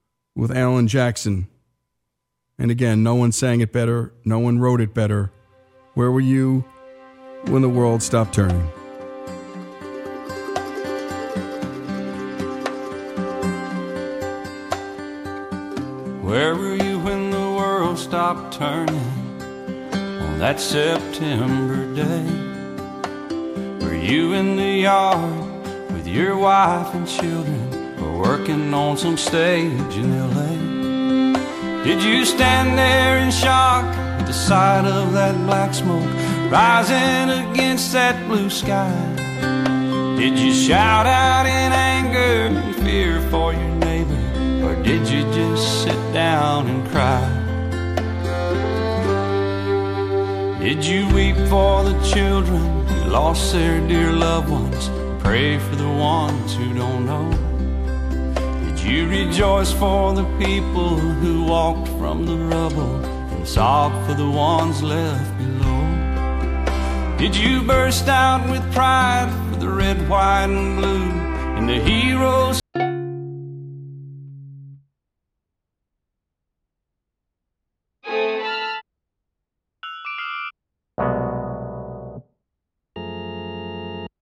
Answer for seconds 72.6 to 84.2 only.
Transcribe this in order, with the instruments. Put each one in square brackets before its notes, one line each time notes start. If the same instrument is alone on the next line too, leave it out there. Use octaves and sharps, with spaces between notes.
[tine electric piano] C#3 [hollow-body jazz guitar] F4 F#5
[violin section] A3 C4 A4 G#5 D#6
A5 B5 E6 F6
[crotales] E6 F#6 F7
D6 D7
D#6 F6 C7 F7 F#7
[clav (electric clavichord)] C2 B2 F#3 G#3 B3
[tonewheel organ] F#2 F3 A3 G#4 A#5 F6